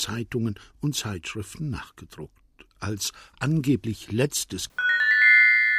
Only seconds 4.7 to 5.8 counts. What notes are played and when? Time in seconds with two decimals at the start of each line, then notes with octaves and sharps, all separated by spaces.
4.78 F#6
4.89 A#6
5.00 A6
5.11 B6
5.22 C7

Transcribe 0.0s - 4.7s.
Zeitungen und Zeitschriften nachgedruckt als angeblich letztes